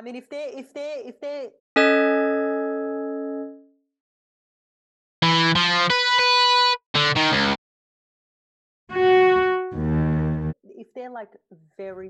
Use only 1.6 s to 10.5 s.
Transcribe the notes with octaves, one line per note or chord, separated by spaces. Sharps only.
C#4 A4 D#5 G#6
E3
F3
B4
B4
D3
D#3
C#2
F#4
D#2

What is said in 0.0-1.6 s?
mean, if they're if they're if they're